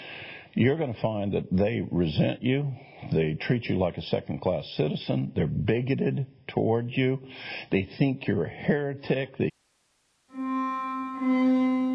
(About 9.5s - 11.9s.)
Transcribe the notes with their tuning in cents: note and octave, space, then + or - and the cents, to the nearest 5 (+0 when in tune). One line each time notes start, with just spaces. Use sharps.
C4 +5
C4 -30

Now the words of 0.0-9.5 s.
you're going to find that they resent you. They treat you like a second class citizen. They're bigoted toward you. They think you're a heretic. They